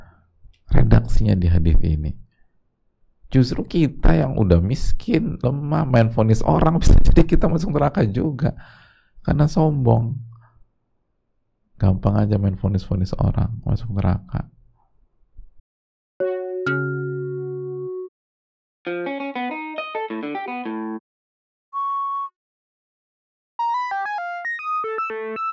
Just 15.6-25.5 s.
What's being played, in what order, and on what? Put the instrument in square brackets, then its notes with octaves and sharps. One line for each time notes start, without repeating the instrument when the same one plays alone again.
[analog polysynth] F#4 [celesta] C#5
[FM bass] C#3 [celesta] F6
[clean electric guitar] F3
C#4
C#4
B3
D#4
D#5
A4
A2
D3
G4
B3
A2
[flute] C#6
[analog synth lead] A#5
B5
G4
G#5
F5
A#6
D#6
A4
E6
A3
E6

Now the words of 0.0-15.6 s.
redaksinya di hadis ini? Justru kita yang udah miskin, lemah, main fonis orang bisa jadi kita masuk neraka juga. Karena sombong. Gampang aja main fonis-fonis orang masuk neraka.